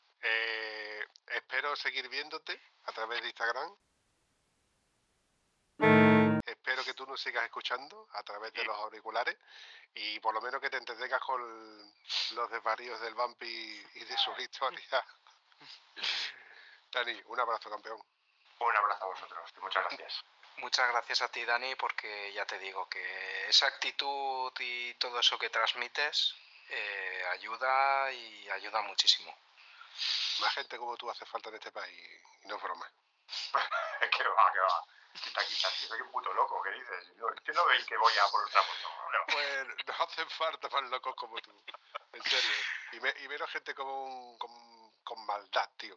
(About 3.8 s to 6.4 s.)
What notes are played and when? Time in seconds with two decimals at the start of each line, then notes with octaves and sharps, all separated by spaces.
5.82 A2 D#3 A3